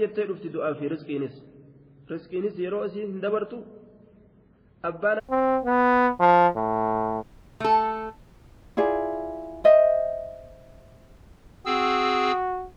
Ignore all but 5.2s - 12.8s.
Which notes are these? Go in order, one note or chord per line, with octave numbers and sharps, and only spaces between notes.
C4
B3
F3
A2
A3 A4
E4 F4 G#4 D5
C5 D#5 E5
C4 F#4 G#4 E6